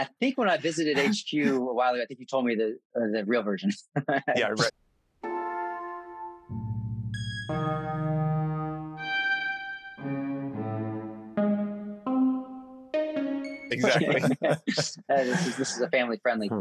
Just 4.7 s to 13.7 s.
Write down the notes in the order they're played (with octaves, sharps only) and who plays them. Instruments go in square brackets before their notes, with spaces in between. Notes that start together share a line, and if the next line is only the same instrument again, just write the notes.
[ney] F4 [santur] A4 A5
[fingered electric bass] B1 F#2 A2
[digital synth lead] G#6
[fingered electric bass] C2 F3 [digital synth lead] D#3
[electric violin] G5 G6
[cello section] C#3
A2
[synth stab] G#3
C4
D#4
C#4
C#7